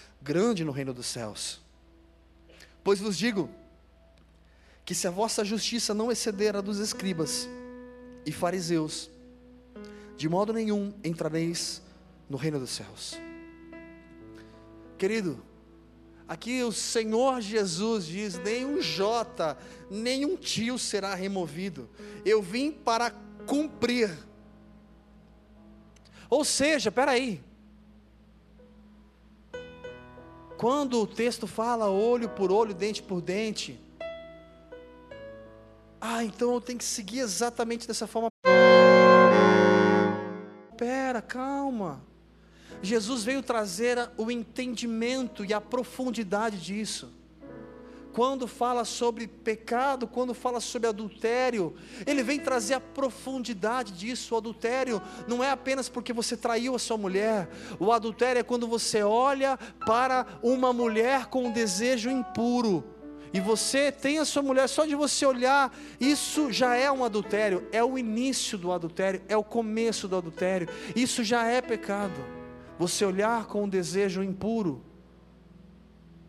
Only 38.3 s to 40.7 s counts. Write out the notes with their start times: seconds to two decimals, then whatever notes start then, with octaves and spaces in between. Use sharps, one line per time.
38.47 A#2 F#3 C5
39.28 G#2 F#3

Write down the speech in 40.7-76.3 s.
Pera, calma. Jesus veio trazer o entendimento e a profundidade disso. Quando fala sobre pecado, quando fala sobre adultério, ele vem trazer a profundidade disso. O adultério não é apenas porque você traiu a sua mulher, o adultério é quando você olha para uma mulher com um desejo impuro e você tem a sua mulher, só de você olhar, isso já é um adultério, é o início do adultério, é o começo do adultério, isso já é pecado. Você olhar com um desejo impuro.